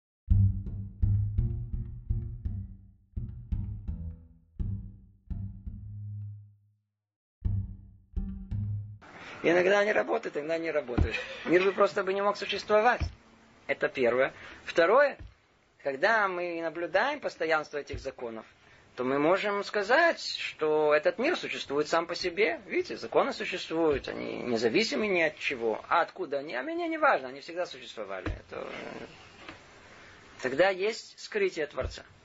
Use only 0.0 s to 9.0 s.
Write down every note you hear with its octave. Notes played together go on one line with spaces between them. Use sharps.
G2
G2
G#2
A#2
A#2
A#2
G2
A#2
G#2
E2
G2
G2
G#2
G2
G3
G#2